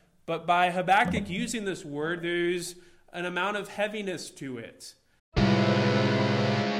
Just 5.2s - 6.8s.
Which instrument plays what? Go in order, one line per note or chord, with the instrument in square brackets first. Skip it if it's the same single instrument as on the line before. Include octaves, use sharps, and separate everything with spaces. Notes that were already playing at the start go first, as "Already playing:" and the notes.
[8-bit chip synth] A2 C3 [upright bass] G3 [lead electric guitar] G#3 F4 [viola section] E4 B4 C5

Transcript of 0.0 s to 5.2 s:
but by Habakkuk using this word, there's an amount of heaviness to it.